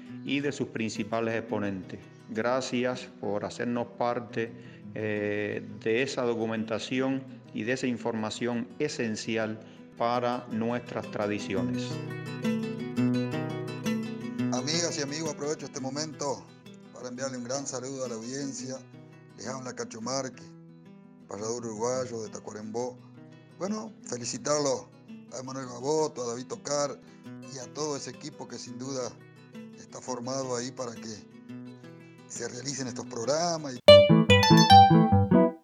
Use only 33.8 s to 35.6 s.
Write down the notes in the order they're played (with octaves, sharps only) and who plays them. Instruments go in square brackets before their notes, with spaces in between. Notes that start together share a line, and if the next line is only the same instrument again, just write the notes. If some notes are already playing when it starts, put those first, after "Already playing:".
[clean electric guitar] G2 [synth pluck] D5
[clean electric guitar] E3 A3
[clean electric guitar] G2 [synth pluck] B4
[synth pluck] A5
[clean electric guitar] E3 A3
[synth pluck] A5
[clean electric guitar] G2 [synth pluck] G5
[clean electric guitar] E3 A3
G2
F#3 B3 E4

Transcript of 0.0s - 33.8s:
y de sus principales exponentes. Gracias por hacernos parte eh, de esa documentación y de esa información esencial para nuestras tradiciones. Amigas y amigos, aprovecho este momento para enviarle un gran saludo a la audiencia. Les habla Cacho Marque, payador uruguayo de Tacuarembó. Bueno, felicitarlo a Emanuel Gaboto, a David Tocar y a todo ese equipo que sin duda está formado ahí para que se realicen estos programas y